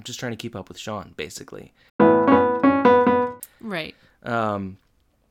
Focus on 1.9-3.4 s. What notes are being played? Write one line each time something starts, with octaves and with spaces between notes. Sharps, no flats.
A2 E3 B3
C#4
B3
C#4
B3
B3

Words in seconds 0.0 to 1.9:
just trying to keep up with Sean," basically.